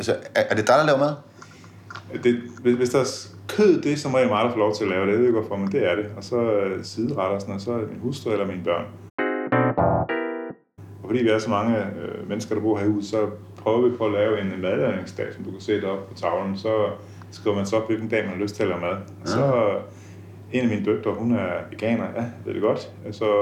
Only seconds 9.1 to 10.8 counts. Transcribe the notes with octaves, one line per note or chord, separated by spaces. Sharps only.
C4 D#4 F4 F#4 G#4 F#5
B2 C4 D4 D#4 A4 D5
E2 G2 B2 F3
B3 E4 G4 A#4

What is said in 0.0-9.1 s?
Altså, er, er det dig, der laver mad? Det, hvis, hvis der er kød, det som regel mig, der får lov til at lave det. Jeg ved ikke hvorfor, men det er det. Og så øh, sideretter og sådan noget, så er det min hustru eller mine børn.